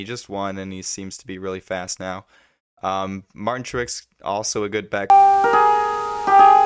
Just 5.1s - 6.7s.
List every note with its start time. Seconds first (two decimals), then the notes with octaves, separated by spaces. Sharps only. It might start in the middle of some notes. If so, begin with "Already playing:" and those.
Already playing: G4
5.44 A#4
5.53 G#4
6.27 G4
6.39 G#4